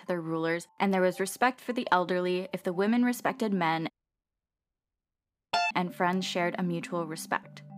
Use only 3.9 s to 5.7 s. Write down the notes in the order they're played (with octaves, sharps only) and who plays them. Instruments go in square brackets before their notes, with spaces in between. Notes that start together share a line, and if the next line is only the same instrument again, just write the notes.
[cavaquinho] F5 [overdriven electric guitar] A5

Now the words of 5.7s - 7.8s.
and friends shared a mutual respect.